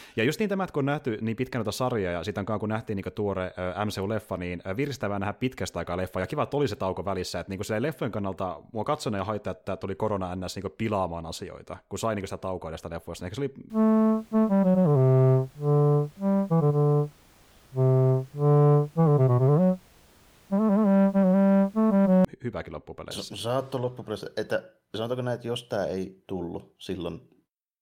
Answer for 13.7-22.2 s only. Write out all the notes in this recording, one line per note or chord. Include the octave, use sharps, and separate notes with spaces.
A3
A3
G3
F#3
F#3
D3
C3
D3
G3
E3
D3
D3
C3
D3
E3
D3
C3
B2
C3
D3
F#3
G3
A3
G3
A3
G3
G3
F#3
G3
A3
G3
F#3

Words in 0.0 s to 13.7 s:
Ja just niin tämä, kun on nähty niin pitkän sarjaa, ja sitten kun nähtiin niin tuore MCU-leffa, niin virstävää nähdä pitkästä aikaa leffa, ja kiva, että oli se tauko välissä, että niin kuin leffojen kannalta mua katsona ja haittaa, että tuli korona ns. Niin pilaamaan asioita, kun sai niin sitä taukoa näistä leffoista, niin se oli